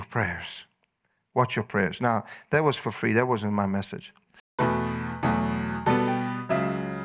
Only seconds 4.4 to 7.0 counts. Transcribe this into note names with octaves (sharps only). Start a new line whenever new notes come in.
E2 B2 A3 B4
E2 B2 F#3 A3
B2 G3 B3 A4
G5
C#2 C#3 F#3 E5